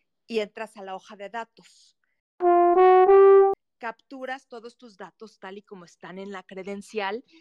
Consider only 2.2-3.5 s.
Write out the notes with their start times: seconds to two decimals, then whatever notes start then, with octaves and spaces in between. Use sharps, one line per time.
2.43 F4
2.75 F#4
3.07 G4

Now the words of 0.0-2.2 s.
y entras a la hoja de datos.